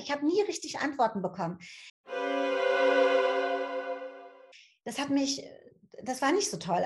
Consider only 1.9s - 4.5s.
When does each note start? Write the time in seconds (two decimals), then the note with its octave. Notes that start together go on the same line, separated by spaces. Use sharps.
2.08 C#4 G4 B4 C5 F5